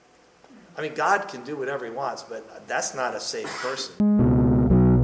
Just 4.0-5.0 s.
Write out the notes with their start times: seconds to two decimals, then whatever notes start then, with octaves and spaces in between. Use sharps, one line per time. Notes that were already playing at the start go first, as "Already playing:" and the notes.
Already playing: G#3
4.19 C#2 B2
4.70 B1 B2 F#3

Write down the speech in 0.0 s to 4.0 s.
I mean, God can do whatever He wants, but that's not a saved person.